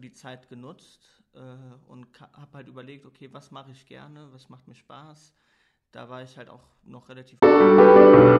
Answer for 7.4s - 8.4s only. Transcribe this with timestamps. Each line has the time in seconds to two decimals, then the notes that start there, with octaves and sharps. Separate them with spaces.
7.42 D4 F#4 A4
7.60 G3
7.78 G3 G4 B4
7.96 D4
8.13 B1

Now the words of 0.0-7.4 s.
die Zeit genutzt äh, und habe halt überlegt, okay, was mache ich gerne, was macht mir Spaß. Da war ich halt auch noch relativ